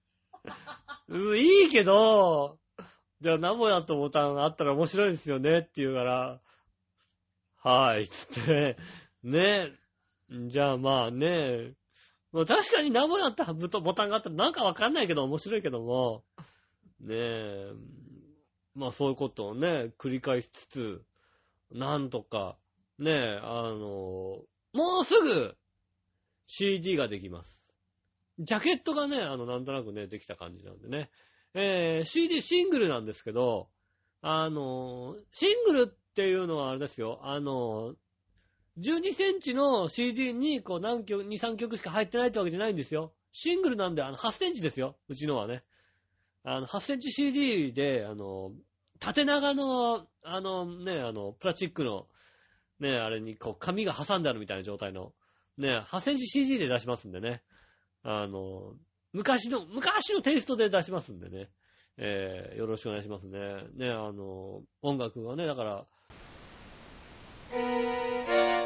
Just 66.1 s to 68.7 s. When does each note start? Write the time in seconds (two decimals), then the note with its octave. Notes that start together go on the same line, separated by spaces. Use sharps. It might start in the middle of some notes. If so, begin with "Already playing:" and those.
67.53 B3 A#4
68.28 A#3 F4 C#5 D5 F#5 A#6